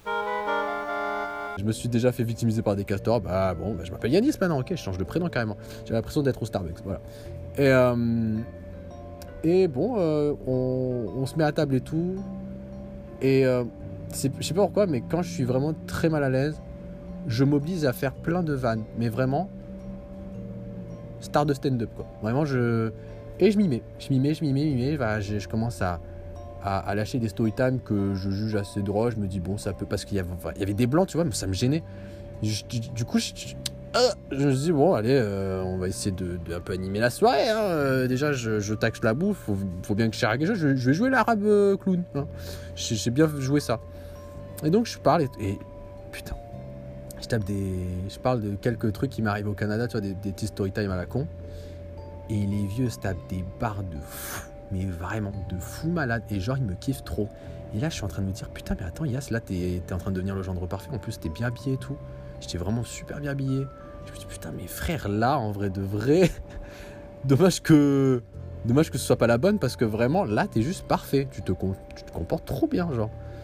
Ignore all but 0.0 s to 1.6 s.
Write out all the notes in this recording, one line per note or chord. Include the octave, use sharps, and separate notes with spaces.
G#3 A#4
B4
D4 A#4
F5
G#3 F5
G#3